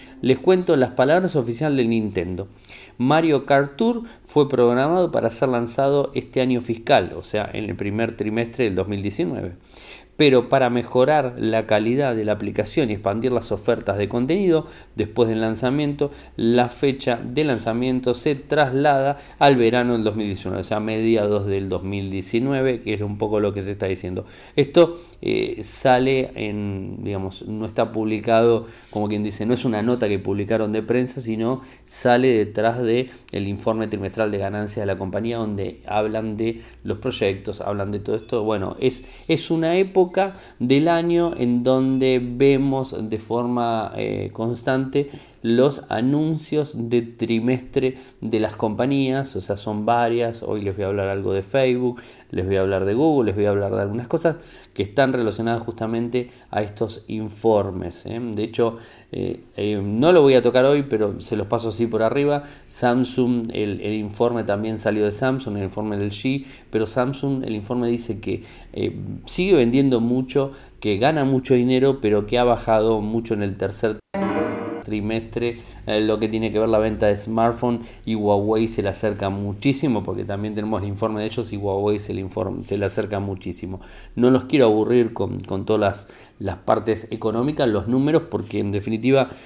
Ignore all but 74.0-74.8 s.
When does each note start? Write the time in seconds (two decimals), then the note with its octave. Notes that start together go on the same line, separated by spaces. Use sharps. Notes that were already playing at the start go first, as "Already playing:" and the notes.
74.14 G3
74.22 A2
74.29 G#2
74.37 A#3